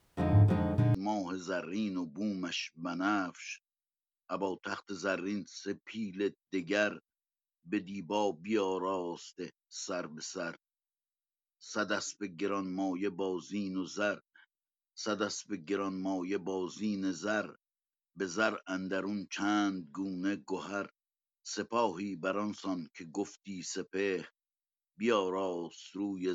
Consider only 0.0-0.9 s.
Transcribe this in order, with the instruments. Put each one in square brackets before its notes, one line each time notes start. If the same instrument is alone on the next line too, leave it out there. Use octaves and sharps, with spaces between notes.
[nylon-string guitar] F2 D3 G#3 D#4
[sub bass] G#2
[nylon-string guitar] F2 D3 G#3 D#4
[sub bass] A#2 [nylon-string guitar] D3 G#3 D#4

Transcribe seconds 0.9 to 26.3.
ماه زرین و بومش بنفش. ابا تخت زرین سه پیل دگر به دیبا بیاراسته سر به سر. صد اسپ گرانمایه با زین و زر صد اسپ گرانمایه با زین زر. به زر اندرون چند گونه گهر سپاهی برانسان که گفتی سپهر. بیاراست روی